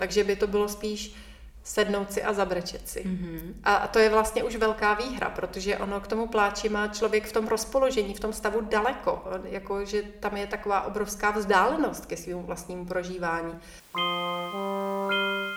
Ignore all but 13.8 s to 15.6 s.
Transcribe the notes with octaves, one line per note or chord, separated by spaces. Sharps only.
F3 C6 D#6 C7 D#7 G7
G3
F6 C7 D#7 G7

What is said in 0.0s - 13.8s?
Takže by to bylo spíš sednout si a zabrečet si. Mm-hmm. A, a to je vlastně už velká výhra, protože ono k tomu pláči má člověk v tom rozpoložení, v tom stavu daleko. Jako, že tam je taková obrovská vzdálenost ke svým vlastnímu prožívání.